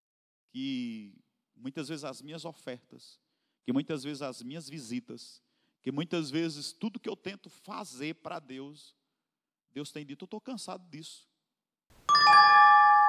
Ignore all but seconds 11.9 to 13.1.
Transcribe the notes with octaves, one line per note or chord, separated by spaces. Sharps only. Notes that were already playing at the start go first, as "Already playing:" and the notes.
D6
A6
D6
G#5
G#6